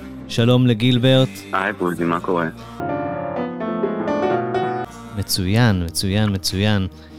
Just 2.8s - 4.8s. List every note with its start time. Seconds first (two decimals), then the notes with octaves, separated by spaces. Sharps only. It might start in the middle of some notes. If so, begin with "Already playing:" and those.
Already playing: G#1 F#2 C#3 F4
2.89 D4
3.06 F3
3.13 C#4
3.36 F3 B3
3.60 A3
3.68 F3
3.83 G#3
4.00 A2
4.08 D4
4.22 F#4
4.30 B2 F4
4.54 F#4
4.62 B2